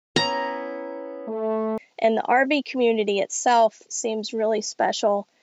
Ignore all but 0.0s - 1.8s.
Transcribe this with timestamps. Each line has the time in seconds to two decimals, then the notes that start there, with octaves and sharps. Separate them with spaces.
0.16 B3 C#4 E4 A#5
1.27 A3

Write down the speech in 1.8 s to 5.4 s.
And the RV community itself seems really special